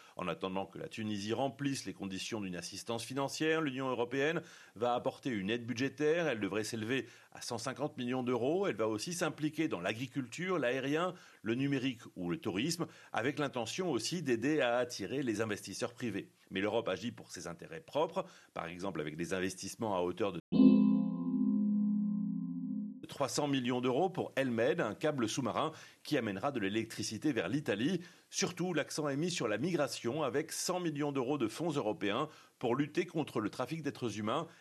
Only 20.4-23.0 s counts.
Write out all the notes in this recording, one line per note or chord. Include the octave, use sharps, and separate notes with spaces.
F3 G#3 B3 C4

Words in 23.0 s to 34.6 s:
300 millions d'euros pour Elmed, un câble sous-marin qui amènera de l'électricité vers l'Italie. Surtout, l'accent est mis sur la migration avec 100 millions d'euros de fonds européens pour lutter contre le trafic d'êtres humains,